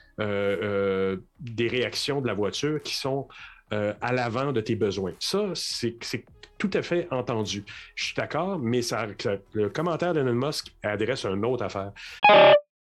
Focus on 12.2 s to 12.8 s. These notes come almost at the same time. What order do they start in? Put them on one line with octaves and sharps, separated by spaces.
G#5 D#5 D5